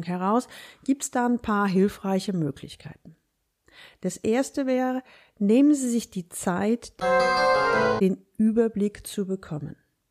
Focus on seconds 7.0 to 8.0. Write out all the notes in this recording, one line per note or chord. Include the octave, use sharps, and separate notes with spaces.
F#3 C5
B3
D4
C#3
A#4
A2 B4